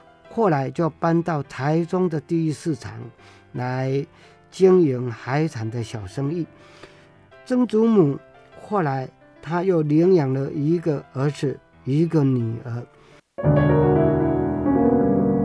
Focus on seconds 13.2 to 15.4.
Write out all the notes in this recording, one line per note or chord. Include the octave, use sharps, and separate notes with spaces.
C#5
E1 D2 D3 D5
C#5
A#4
F#4
E4
F#4
E4
C#4
A#3
B3
G3
A#3